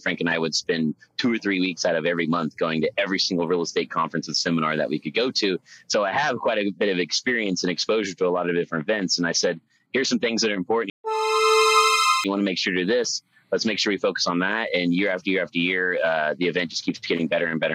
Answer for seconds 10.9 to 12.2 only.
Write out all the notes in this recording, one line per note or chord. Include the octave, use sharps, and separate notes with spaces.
A4 C6 D#6 E6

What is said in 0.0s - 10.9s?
Frank and I would spend two or three weeks out of every month going to every single real estate conference and seminar that we could go to. So I have quite a bit of experience and exposure to a lot of different events. And I said, here's some things that are important.